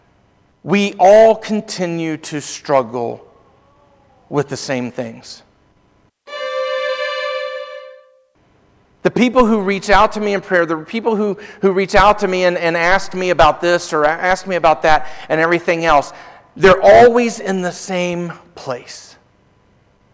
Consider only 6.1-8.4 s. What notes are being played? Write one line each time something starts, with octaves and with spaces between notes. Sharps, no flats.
C5 D5